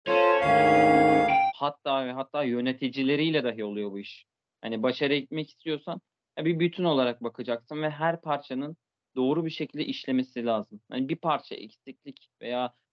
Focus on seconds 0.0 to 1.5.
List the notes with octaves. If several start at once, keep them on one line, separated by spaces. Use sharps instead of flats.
C#4 F4 A4 C5 C#5
D2 G#2 D#3 F5
G5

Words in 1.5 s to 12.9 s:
Hatta ve hatta yöneticileriyle dahi oluyor bu iş. Hani başarıya gitmek istiyorsan bir bütün olarak bakacaksın ve her parçanın doğru bir şekilde işlemesi lazım. Yani bir parça eksiklik veya